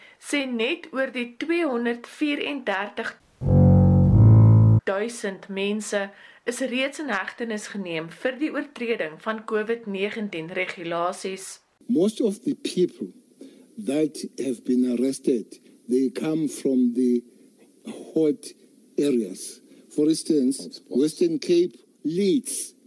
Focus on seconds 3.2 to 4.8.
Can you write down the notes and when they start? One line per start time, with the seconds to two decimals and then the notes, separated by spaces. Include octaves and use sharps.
3.44 F#1
4.06 A1